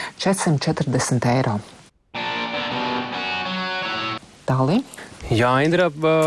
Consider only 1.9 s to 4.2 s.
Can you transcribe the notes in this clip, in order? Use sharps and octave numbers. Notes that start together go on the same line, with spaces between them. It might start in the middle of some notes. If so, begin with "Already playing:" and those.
A#2 D4
D3 B3
B2 G3
C#4 F#4
F#3
E4 C#5